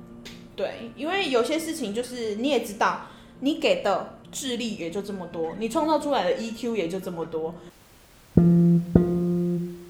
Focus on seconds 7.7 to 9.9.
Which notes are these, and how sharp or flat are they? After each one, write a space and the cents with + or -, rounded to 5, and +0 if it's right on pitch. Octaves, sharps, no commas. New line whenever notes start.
F3 -30
F3 +5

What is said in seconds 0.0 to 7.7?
对，因为有些事情就是你也知道，你给的智力也就这么多，你创造出来的 EQ 也就这么多，